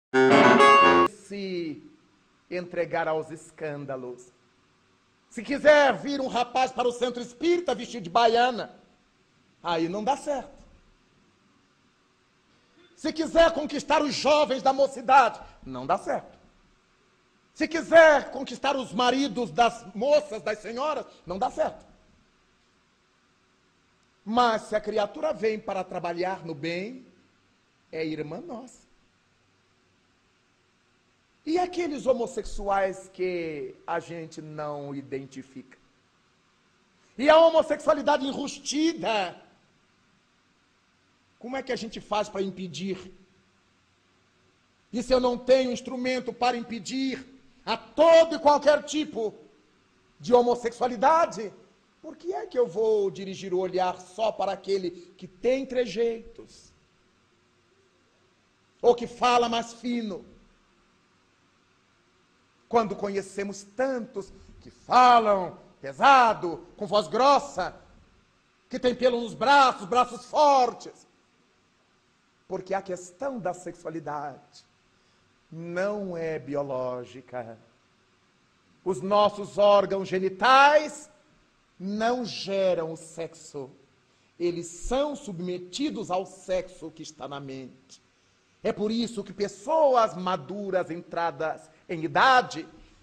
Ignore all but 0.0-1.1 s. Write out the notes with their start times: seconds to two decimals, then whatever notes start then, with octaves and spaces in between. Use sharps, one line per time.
0.14 C3
0.30 A#2 C#3 G3 A3
0.43 B2
0.59 G#4 C#5
0.83 F2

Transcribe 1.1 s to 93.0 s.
se entregar aos escândalos. Se quiser vir um rapaz para o centro espírita vestido de baiana, aí não dá certo. Se quiser conquistar os jovens da mocidade, não dá certo. Se quiser conquistar os maridos das moças, das senhoras, não dá certo. Mas se a criatura vem para trabalhar no bem, é irmã nossa. E aqueles homossexuais que a gente não identifica? E a homossexualidade enrustida como é que a gente faz para impedir? E se eu não tenho instrumento para impedir a todo e qualquer tipo de homossexualidade, por que é que eu vou dirigir o olhar só para aquele que tem trejeitos? Ou que fala mais fino? Quando conhecemos tantos que falam pesado, com voz grossa, que tem pelo nos braços, braços fortes, porque a questão da sexualidade não é biológica. Os nossos órgãos genitais não geram o sexo. Eles são submetidos ao sexo que está na mente. É por isso que pessoas maduras, entradas em idade,